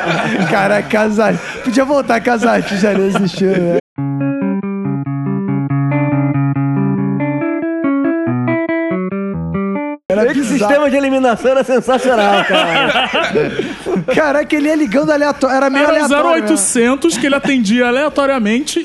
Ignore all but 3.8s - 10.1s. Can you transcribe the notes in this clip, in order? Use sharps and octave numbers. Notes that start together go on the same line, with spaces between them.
C#3
C#4
G3
G3
C#3
C#3
G3
C#3
C#3
D4
C#3
C#3
C#3
G3
C#3
D4
E4
E4
C#4
E4
B2
E4
E4
F#3
G3
E2
G3
D4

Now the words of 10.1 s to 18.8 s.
Era Esse bizarro. sistema de eliminação era sensacional, cara. Caraca, ele ia ligando aleatório. Era meio Era aleatório. mesmo. 0800 que ele atendia aleatoriamente.